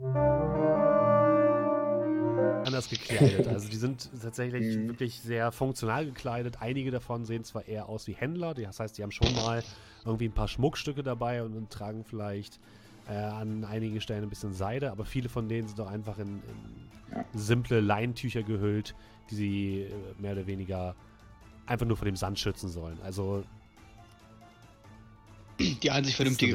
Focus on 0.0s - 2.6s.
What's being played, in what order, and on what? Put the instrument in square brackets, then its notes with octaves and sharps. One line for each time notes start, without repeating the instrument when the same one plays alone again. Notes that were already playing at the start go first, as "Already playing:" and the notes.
Already playing: [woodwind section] C3
[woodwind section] C2 [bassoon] D4
[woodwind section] D#3
[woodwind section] G#3 [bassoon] D#4
[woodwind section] G#3 [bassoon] D4
[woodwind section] A#2
D#4
A#2
G#3
A#2
D#4
A#2
[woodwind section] G#3 [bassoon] C4